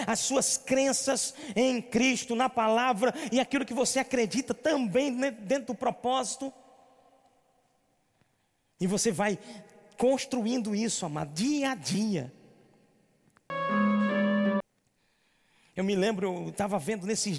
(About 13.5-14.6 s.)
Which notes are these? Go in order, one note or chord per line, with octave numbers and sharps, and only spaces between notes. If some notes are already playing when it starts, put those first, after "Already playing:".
Already playing: E3 C4 D4 C#5
G#3 B3 E4 G#4
C#5
G#3 B3 E4 G#4 D5
G3